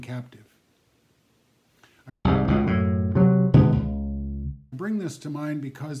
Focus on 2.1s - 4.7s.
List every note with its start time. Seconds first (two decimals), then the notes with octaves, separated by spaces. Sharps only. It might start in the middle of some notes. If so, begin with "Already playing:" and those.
2.25 C2 G#2
2.48 C#2 B2
2.64 F#2 A2
3.15 C3 F#3
3.54 B2 D#3 G#3 B3
3.72 C#2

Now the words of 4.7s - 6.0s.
bring this to mind because